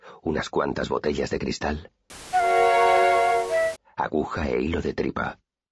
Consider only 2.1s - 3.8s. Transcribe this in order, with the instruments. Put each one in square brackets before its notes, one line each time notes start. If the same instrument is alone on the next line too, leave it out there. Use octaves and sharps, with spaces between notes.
[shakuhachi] F#5
[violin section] F#4 A#4 C#5 [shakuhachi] F5
[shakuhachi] E5